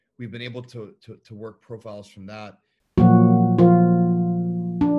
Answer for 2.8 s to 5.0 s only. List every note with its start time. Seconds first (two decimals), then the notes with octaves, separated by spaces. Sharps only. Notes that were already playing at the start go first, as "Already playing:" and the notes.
2.98 A#2 F3 F#3 A#3 F#4
3.58 F3 F4
4.81 D4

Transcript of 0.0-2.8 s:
we've been able to to, to work profiles from that.